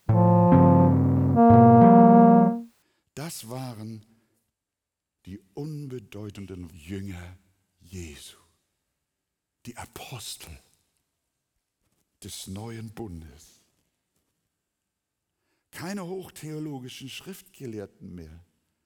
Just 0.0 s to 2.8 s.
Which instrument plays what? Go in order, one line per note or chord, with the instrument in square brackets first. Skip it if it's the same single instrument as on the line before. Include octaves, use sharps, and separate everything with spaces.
[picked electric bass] A2 [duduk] F3
[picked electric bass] G2 C#3 C4
[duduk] A#3
[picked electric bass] G#2 B2
F3 G3